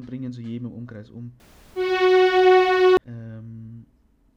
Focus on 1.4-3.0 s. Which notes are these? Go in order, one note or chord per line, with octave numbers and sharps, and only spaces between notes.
F#4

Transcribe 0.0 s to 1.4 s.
bringen so jedem im Umkreis um.